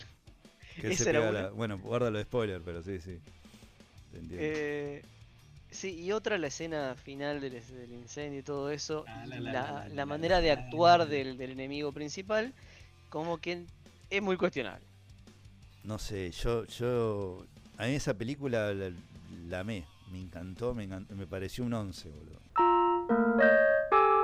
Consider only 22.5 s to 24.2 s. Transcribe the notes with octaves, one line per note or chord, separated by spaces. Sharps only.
F4 A#5 E6
A3 A#3 A#4
C#5 D#5 G6
G4 A4 G#5 D6 E6